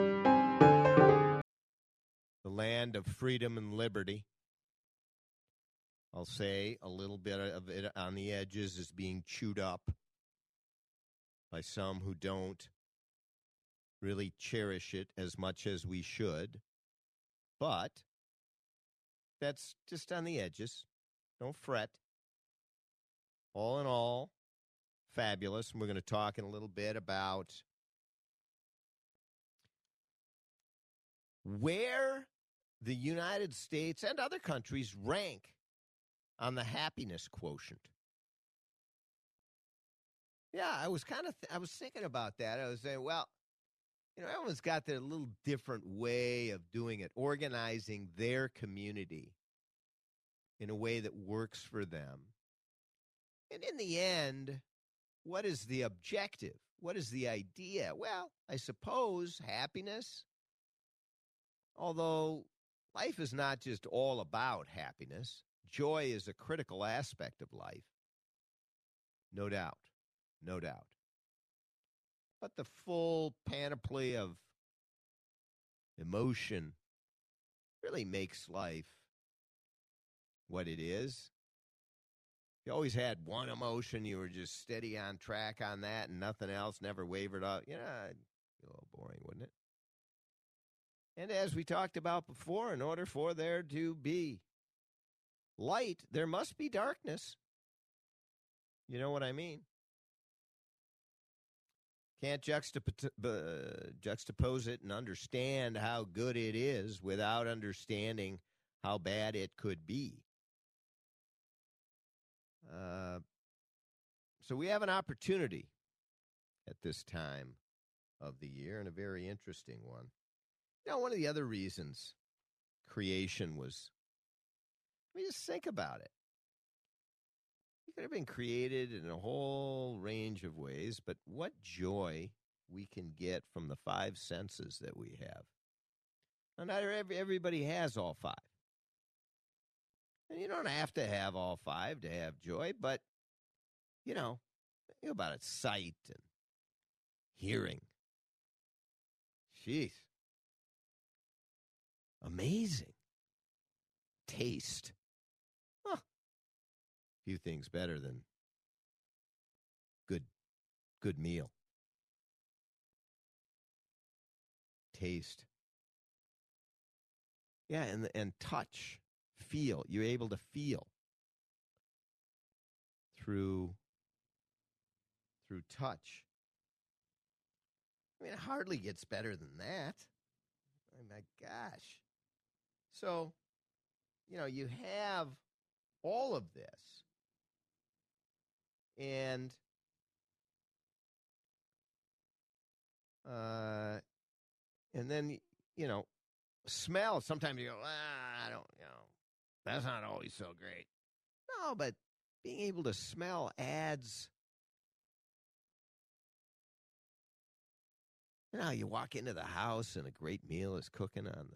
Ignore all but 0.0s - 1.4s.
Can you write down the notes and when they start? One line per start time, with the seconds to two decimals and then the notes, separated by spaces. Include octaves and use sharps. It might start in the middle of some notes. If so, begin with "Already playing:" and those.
Already playing: G3
0.25 C4 G#5
0.61 D3 G#5
0.85 C5
0.97 D3 G4
1.09 G#4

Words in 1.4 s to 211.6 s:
the land of freedom and liberty. I'll say a little bit of it on the edges is being chewed up by some who don't really cherish it as much as we should. But that's just on the edges. Don't fret. All in all, fabulous. And we're going to talk in a little bit about where the United States and other countries rank on the happiness quotient. Yeah, I was kind of th- I was thinking about that. I was saying, well, you know, everyone's got their little different way of doing it, organizing their community in a way that works for them. And in the end, what is the objective? What is the idea? Well, I suppose happiness. Although life is not just all about happiness, joy is a critical aspect of life. No doubt. No doubt. But the full panoply of emotion really makes life what it is you always had one emotion, you were just steady on track on that and nothing else, never wavered off, you know, it'd be a little boring, wouldn't it? And as we talked about before, in order for there to be light, there must be darkness. You know what I mean? Can't uh, juxtapose it and understand how good it is without understanding how bad it could be. Uh, so we have an opportunity at this time of the year and a very interesting one. Now, one of the other reasons creation was, I mean, just think about it. It could have been created in a whole range of ways, but what joy we can get from the five senses that we have. Now, not everybody has all five. And you don't have to have all five to have joy, but, you know, think about it sight and hearing. Jeez. Amazing. Taste. Huh. Few things better than good good meal. Taste. Yeah, and and touch feel. You're able to feel through through touch. I mean, it hardly gets better than that. Oh my gosh. So, you know, you have all of this. And uh and then you know, smell. Sometimes you go, ah, I don't, you know, that's not always so great. No, but being able to smell ads. You know, you walk into the house and a great meal is cooking on the